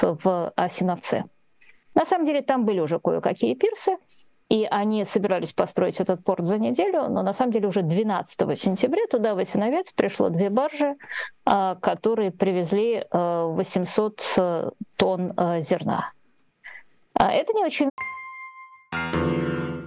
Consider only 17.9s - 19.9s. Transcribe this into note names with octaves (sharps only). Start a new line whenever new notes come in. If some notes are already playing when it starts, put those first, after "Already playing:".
C6 C7
E2 F6 C7
E2 G2 D3 F3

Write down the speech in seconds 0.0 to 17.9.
в Осиновце. На самом деле там были уже кое-какие пирсы, и они собирались построить этот порт за неделю, но на самом деле уже 12 сентября туда в Осиновец пришло две баржи, а, которые привезли 800 а, э, тонн э, зерна. А это не очень